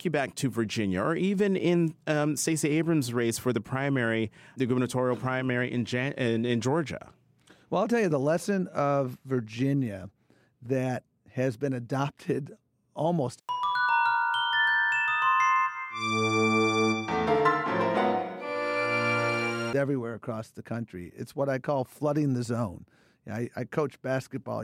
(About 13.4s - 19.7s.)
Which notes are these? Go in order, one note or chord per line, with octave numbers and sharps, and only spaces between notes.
B5
D6
F#6
A#5
F6
G7
A6
G6
E7
D#6
C6
C7
A2 D6
E2 A3
D3 D#3 A4 A#4 F5
C6 E6 F6 A6 B6
A2 F3 F#3
E4 A#4 C5
G#2 F#3 B3 F4 F#5
A#2 D4 B4 F6 D7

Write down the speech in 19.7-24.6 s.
everywhere across the country. It's what I call flooding the zone. I, I coach basketball.